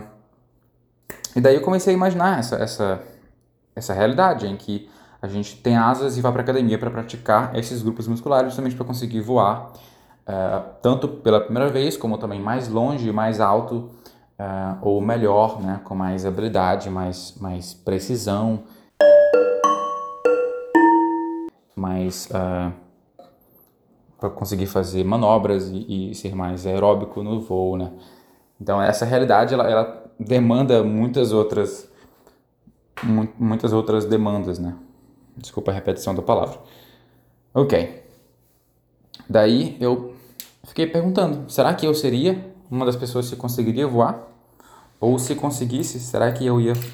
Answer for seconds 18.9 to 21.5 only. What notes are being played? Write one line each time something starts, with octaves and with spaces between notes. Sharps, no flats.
D5
B4
C#6
B4
E4